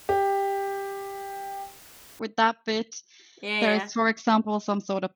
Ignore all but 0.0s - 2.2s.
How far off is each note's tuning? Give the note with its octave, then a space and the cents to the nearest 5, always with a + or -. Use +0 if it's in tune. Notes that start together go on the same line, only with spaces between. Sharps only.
G4 +10